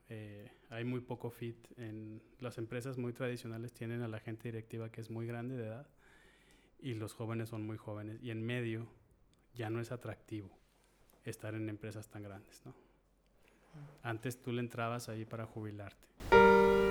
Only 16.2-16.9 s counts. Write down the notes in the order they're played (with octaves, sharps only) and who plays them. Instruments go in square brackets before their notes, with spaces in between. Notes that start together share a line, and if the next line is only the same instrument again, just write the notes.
[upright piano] G3 [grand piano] A#4